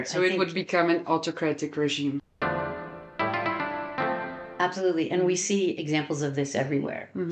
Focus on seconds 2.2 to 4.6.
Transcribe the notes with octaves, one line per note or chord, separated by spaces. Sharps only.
E2 D3 F3 A3 D4
A2 G3 E4
F4
E4
D4
F3 A3 C4